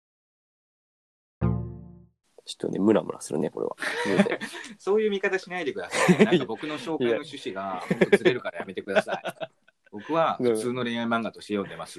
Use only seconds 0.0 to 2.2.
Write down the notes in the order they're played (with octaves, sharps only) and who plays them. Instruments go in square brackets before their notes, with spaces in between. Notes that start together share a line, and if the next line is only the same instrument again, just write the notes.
[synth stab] D2 A#2 F3